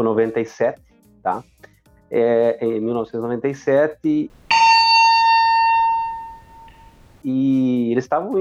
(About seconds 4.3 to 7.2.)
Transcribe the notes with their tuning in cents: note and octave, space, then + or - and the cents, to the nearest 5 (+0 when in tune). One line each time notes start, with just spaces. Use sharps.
A#5 -40